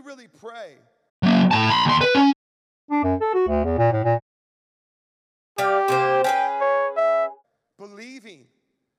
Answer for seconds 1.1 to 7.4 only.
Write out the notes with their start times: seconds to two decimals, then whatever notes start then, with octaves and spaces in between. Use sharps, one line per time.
1.23 F#3 A#3
1.51 A2 A5
1.70 B5 C6
1.86 D#2 C6
2.01 B4
2.15 C#4
2.91 D4
3.03 F#2
3.21 A4
3.34 F#4
3.48 D2
3.64 E2
3.78 A#2
3.92 A2
4.04 A#2
5.58 G3 G4 F5
5.88 C3 A#3 C5
6.24 C#4 G#4 B4 G5
6.61 C#5
6.97 E5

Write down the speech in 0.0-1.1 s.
really pray